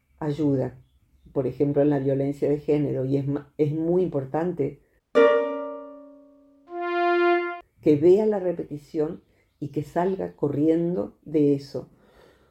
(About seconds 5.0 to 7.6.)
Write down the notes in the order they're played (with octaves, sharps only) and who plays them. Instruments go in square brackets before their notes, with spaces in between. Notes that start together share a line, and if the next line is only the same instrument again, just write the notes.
[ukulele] C#4 A#4 D5
[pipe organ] F4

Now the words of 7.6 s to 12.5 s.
que vea la repetición y que salga corriendo de eso.